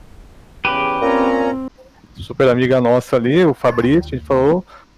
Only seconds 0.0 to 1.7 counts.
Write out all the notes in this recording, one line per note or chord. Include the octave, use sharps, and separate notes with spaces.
E2 C#3 G4 B4
A#2 C4 C#4 A#5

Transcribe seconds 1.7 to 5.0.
super amiga nossa ali, o Fabrício, a gente falou